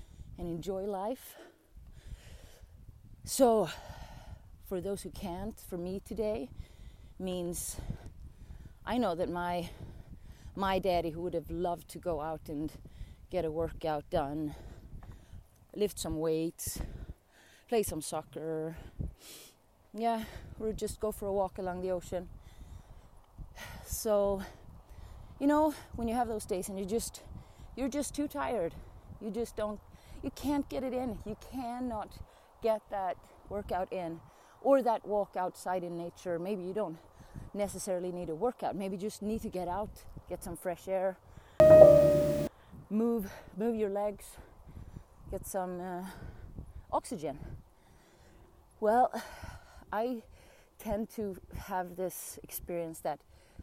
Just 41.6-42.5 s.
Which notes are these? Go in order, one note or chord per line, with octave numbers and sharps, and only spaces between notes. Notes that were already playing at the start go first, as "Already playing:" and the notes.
Already playing: D2 D#5
D#5
D5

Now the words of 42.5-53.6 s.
move move your legs, get some uh, oxygen. Well, I tend to have this experience that